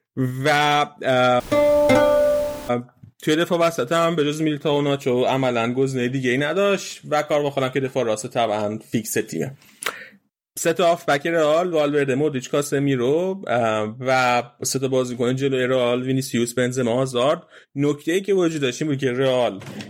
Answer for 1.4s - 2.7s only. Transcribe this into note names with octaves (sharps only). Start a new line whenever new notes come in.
D4
C4
D4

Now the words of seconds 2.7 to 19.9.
توی دفاع وسط هم به جز میلیتائو و ناچو عملا گزینه دیگه ای نداشت و کارواخال هم که دفاع راست طبعا فیکس تیمه. سه تا بک رئال والورده مودریچ کاسمیرو و سه بازیکن جلوی رئال وینیسیوس بنزما هازارد نکته ای که وجود داشت بود که رئال